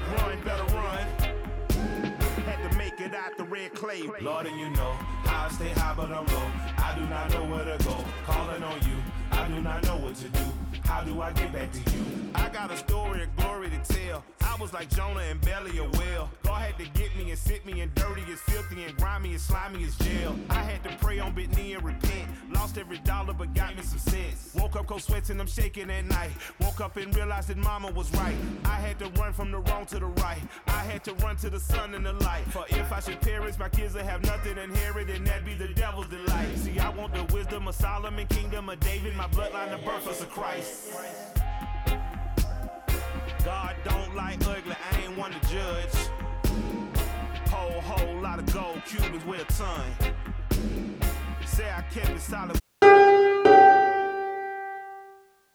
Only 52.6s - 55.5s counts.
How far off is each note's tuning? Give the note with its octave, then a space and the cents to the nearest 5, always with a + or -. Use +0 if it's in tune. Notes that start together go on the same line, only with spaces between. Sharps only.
G4 +30
G4 -10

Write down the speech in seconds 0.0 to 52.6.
run, better run. Had to make it out the red clay. Lord, and you know I stay high, but I'm low. I do not know where to go. Calling on you, I do not know what to do. How do I get back to you? I got a story of glory to tell. I was like Jonah and belly a whale. God had to get me and sit me in dirty as filthy and grimy and slimy as jail. I had to pray on bit knee and repent. Lost every dollar but got me some sense. Woke up cold sweats and I'm shaking at night. Woke up and realized that mama was right. I had to run from the wrong to the right. I had to run to the sun and the light. For if I should perish, my kids will have nothing inherited, and that'd be the devil's delight. See, I want the wisdom of Solomon, kingdom of David, my bloodline, the birth of Christ. God don't like ugly, I ain't one to judge. Whole, whole lot of gold, Cubans weigh a ton. Say I kept it solid